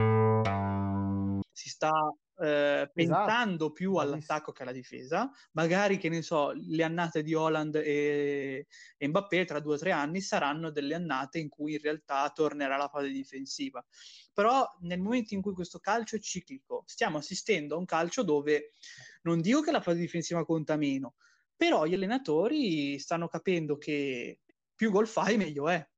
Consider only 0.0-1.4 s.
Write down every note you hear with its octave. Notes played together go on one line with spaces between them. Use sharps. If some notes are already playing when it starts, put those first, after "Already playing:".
Already playing: A2
G2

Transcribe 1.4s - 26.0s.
si sta eh, pensando esatto. più all'attacco che alla difesa. Magari, che ne so, le annate di Holland e, e Mbappé tra due o tre anni saranno delle annate in cui in realtà tornerà la fase difensiva. Però nel momento in cui questo calcio è ciclico, stiamo assistendo a un calcio dove non dico che la fase difensiva conta meno, però gli allenatori stanno capendo che più gol fai meglio è